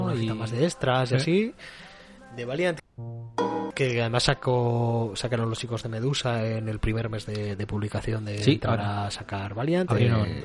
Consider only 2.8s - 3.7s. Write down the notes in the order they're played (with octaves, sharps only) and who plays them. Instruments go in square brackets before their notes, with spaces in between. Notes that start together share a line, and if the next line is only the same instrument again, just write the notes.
[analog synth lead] A#2
[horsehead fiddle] G3 D#4 [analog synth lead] C#4 [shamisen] A#4 B4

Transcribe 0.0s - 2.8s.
una y más de extras y Sí. así de Valiant